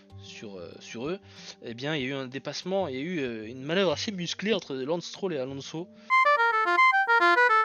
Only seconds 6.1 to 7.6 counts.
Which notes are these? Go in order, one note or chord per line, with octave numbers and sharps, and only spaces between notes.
C6
D5
A#4
A4
F4
C6
G5
A#4
F4
B4
A4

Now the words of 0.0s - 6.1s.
sur, euh, sur eux, eh bien il y a eu un dépassement, il y a eu une manœuvre assez musclée entre Lance Stroll et Alonso.